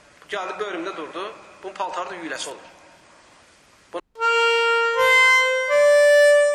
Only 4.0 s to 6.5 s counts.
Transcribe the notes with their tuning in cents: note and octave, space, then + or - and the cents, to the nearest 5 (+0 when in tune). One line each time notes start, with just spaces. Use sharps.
A#4 -10
C5 -20
D5 -10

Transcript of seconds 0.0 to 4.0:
Gəldi, bölümdə durdu, bunun paltarı da yüyləsi olur. Bu